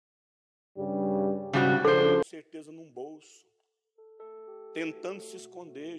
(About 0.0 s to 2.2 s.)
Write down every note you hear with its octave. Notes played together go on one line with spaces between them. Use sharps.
G2 C#3 G3
G#2 C#3 G3 F#4
C#3 F3 D4 A4 C5